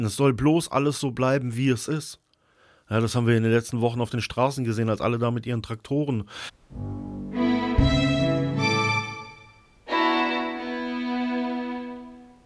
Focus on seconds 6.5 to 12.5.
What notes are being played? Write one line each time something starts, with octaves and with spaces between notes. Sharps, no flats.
G1
A3 B3 E4
C#3 C4 E5
G1 E3
A2 A4 D6
B3 D4 E4 F#4 A#5
B3 E4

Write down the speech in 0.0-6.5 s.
Es soll bloß alles so bleiben, wie es ist. Ja, das haben wir in den letzten Wochen auf den Straßen gesehen, als alle da mit ihren Traktoren